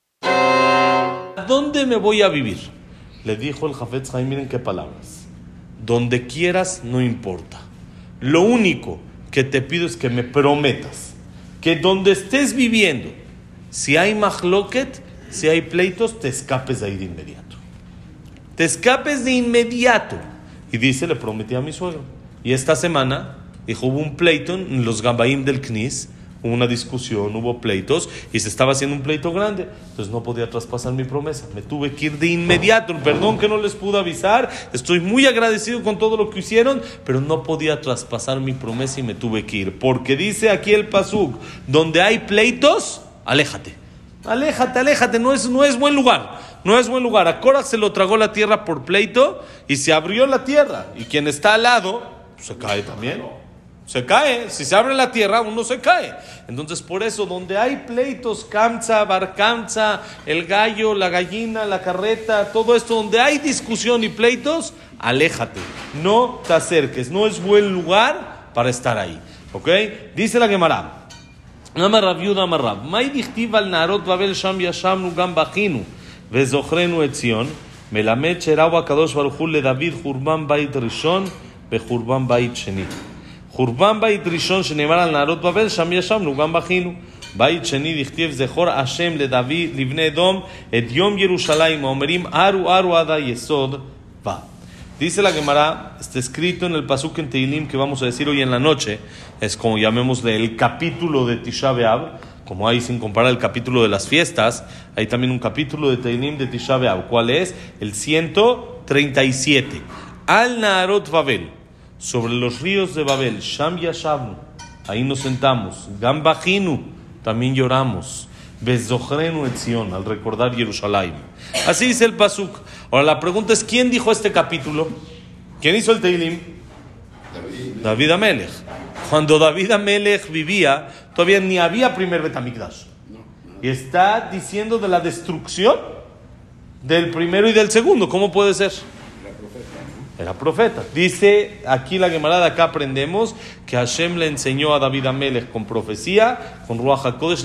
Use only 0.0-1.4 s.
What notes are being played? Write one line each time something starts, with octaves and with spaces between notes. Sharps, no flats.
F#2 C3 F#3 C5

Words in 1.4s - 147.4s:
dónde me voy a vivir? Le dijo el Jafetz Haim, miren qué palabras. Donde quieras, no importa. Lo único que te pido es que me prometas que donde estés viviendo, si hay mahloket, si hay pleitos, te escapes de ahí de inmediato. Te escapes de inmediato. Y dice, le prometí a mi suegro. Y esta semana Dijo, hubo un pleito en los Gabaim del Knis, hubo una discusión, hubo pleitos y se estaba haciendo un pleito grande. Entonces no podía traspasar mi promesa. Me tuve que ir de inmediato. Perdón que no les pude avisar. Estoy muy agradecido con todo lo que hicieron, pero no podía traspasar mi promesa y me tuve que ir. Porque dice aquí el Pasuk, donde hay pleitos, aléjate. Aléjate, aléjate, no es, no es buen lugar. No es buen lugar. A Cora se lo tragó la tierra por pleito y se abrió la tierra. Y quien está al lado, se cae también se cae. Si se abre la tierra, uno se cae. Entonces, por eso, donde hay pleitos, camza, barcanza, el gallo, la gallina, la carreta, todo esto, donde hay discusión y pleitos, aléjate. No te acerques. No es buen lugar para estar ahí. ¿Ok? Dice la Gemara. אמר רב יהודה אמר רב, מהי דכתיב על נערות בבל שם ישבנו גם בכינו וזוכרנו את ציון, מלמד שראו הקדוש ברוך הוא לדוד חורבן בית ראשון וחורבן בית שני. חורבן בית ראשון שנאמר על נערות בבל, שם ישבנו, גם בכינו. בית שני דכתיב זכור השם לדוד, לבני אדום, את יום ירושלים, אומרים ארו ארו עד היסוד va. Dice la Gemara, está escrito en el Pasuk en Teilim que vamos a decir hoy en la noche, es como llamémosle el capítulo de Tisha B'Av, como hay sin comparar el capítulo de las fiestas, hay también un capítulo de Teilim de Tisha B'Av. ¿Cuál es? El 137. Al Naarot Babel sobre los ríos de Babel, Sham Yashavnu, ahí nos sentamos, Gambajinu, también lloramos, Bezochrenu Etzion, al recordar Jerusalén. Así dice el Pasuk. Ahora la pregunta es: ¿quién dijo este capítulo? ¿Quién hizo el Teilim? David, David Amelech. Cuando David Amelech vivía, todavía ni había primer Betamigdash. Y está diciendo de la destrucción del primero y del segundo. ¿Cómo puede ser? Era profeta. Dice aquí la Gemara acá aprendemos que Hashem le enseñó a David Amelech con profecía, con Ruach HaKodesh,